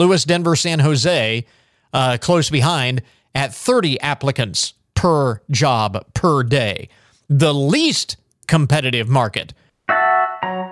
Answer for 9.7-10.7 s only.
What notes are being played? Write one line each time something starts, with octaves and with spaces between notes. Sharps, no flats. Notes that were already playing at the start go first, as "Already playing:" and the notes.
F#4 E5 F#5 A5
F#3 A#5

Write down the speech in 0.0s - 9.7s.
Louis, Denver, San Jose, uh, close behind at 30 applicants per job per day. The least competitive market